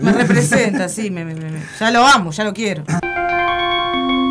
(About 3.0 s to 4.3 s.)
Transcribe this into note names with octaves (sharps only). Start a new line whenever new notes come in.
F4 G5
F4 F5
F4 G5
C6
F4 C#6
C#6
F4
C#6
F4
C4 C#6
C4 C#6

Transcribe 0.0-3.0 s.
Me ¿no? representa, sí, me, me- me- me- ya lo amo, ya lo quiero.